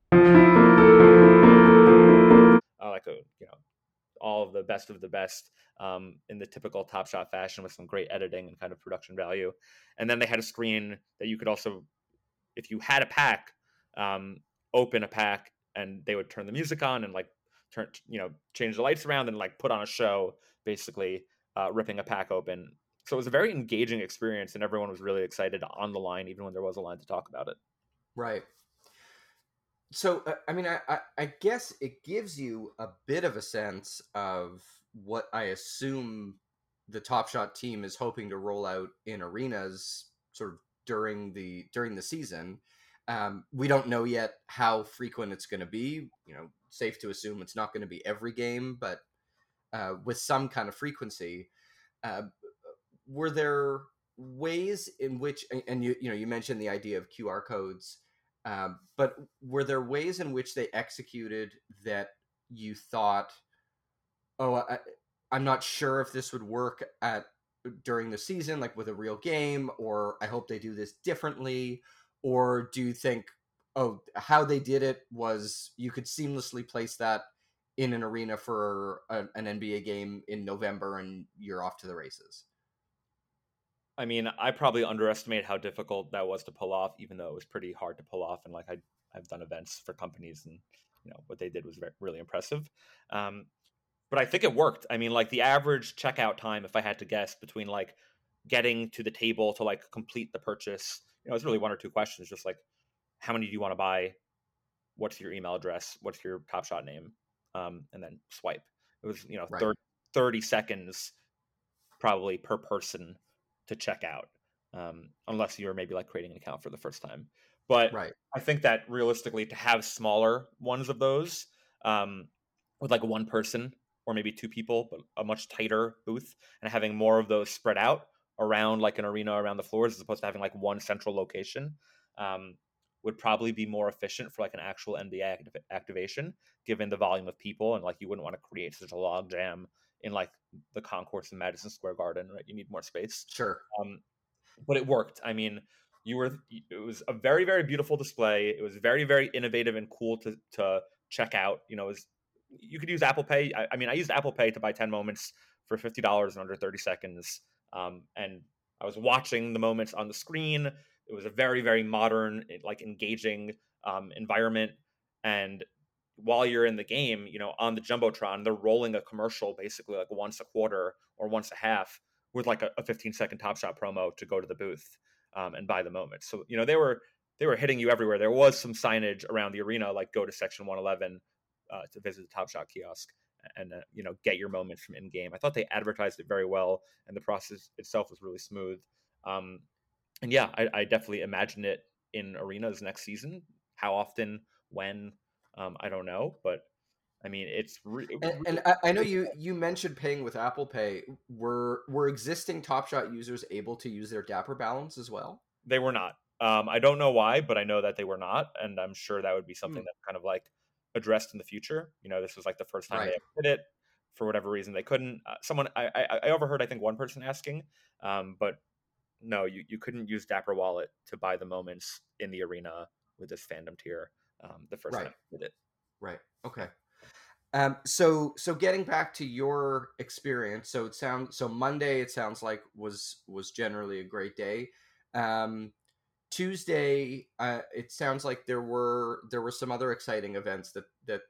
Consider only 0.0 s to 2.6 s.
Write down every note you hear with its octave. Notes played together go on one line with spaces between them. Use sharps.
F3
E4
A#3
A4
F3
E4
A#3
A4
F3
E4
A#3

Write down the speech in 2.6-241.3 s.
uh, like a, you know, all of the best of the best um, in the typical Top Shot fashion with some great editing and kind of production value. And then they had a screen that you could also, if you had a pack, um, open a pack and they would turn the music on and like turn you know change the lights around and like put on a show basically uh, ripping a pack open. So it was a very engaging experience and everyone was really excited on the line even when there was a line to talk about it. Right. So uh, i mean I, I, I guess it gives you a bit of a sense of what i assume the top shot team is hoping to roll out in arenas sort of during the during the season. Um, we don't know yet how frequent it's going to be. You know, safe to assume it's not going to be every game, but uh, with some kind of frequency. Uh, were there ways in which, and you you know, you mentioned the idea of QR codes, um, but were there ways in which they executed that you thought, oh, I, I'm not sure if this would work at during the season, like with a real game, or I hope they do this differently or do you think oh how they did it was you could seamlessly place that in an arena for a, an NBA game in November and you're off to the races? I mean, I probably underestimate how difficult that was to pull off, even though it was pretty hard to pull off. And like I, I've done events for companies, and you know what they did was really impressive. Um, but I think it worked. I mean, like the average checkout time, if I had to guess, between like getting to the table to like complete the purchase you know, it's really one or two questions, just like how many do you want to buy? What's your email address? What's your Top Shot name? Um, and then swipe. It was you know right. 30, 30, seconds probably per person to check out, um, unless you're maybe like creating an account for the first time. But right. I think that realistically, to have smaller ones of those um, with like one person or maybe two people, but a much tighter booth, and having more of those spread out around like an arena around the floors as opposed to having like one central location um, would probably be more efficient for like an actual NBA activ- activation given the volume of people and like you wouldn't want to create such a log jam in like the concourse in Madison Square Garden right? You need more space. Sure. Um, but it worked. I mean you were it was a very very beautiful display. It was very very innovative and cool to to check out. You know it was you could use Apple Pay. I, I mean I used Apple Pay to buy 10 moments for $50 in under 30 seconds. Um, and I was watching the moments on the screen. It was a very, very modern, like engaging um, environment. And while you're in the game, you know, on the jumbotron, they're rolling a commercial basically like once a quarter or once a half with like a, a 15 second Top Shot promo to go to the booth um, and buy the moment. So you know they were they were hitting you everywhere. There was some signage around the arena, like go to section 111 uh, to visit the Top Shot kiosk and uh, you know get your moments from in game. I thought they advertised it very well, and the process itself was really smooth. Um, and yeah, I, I, definitely imagine it in arenas next season. How often, when, um, I don't know, but I mean, it's re- and, and I, I, know you you mentioned paying with Apple Pay. Were were existing Top Shot users able to use their Dapper balance as well? They were not. Um, I don't know why, but I know that they were not, and I'm sure that would be something mm. that kind of like addressed in the future. You know, this was like the first time right. they did it. For whatever reason, they couldn't. Uh, someone I, I, I overheard, I think one person asking, um, but no, you you couldn't use Dapper Wallet to buy the moments in the arena with this fandom tier. Um, the first right. time did it. Right. Okay. Um, so so getting back to your experience, so it sounds so Monday it sounds like was was generally a great day. Um, Tuesday, uh, it sounds like there were there were some other exciting events that that